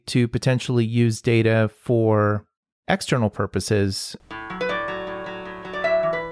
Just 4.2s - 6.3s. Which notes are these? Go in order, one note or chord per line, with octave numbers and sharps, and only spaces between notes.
A2
F#3
B4
A2 D5
F#3
A2
F#3
A2
F#3
D5
A2 E5
E3
B4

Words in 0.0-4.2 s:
to potentially use data for external purposes